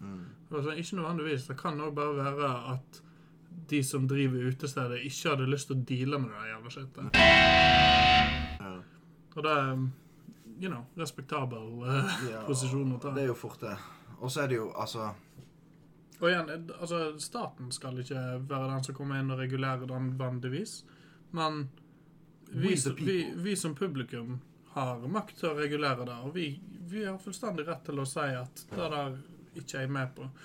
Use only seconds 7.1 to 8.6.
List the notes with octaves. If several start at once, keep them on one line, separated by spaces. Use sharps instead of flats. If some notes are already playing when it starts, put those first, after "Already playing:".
D2 F#3 B3 E4 F#4 C5 G5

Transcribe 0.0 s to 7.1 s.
Mm. Altså, ikke nødvendigvis. Det kan òg bare være at de som driver utestedet, ikke hadde lyst til å deale med det jævla shitet.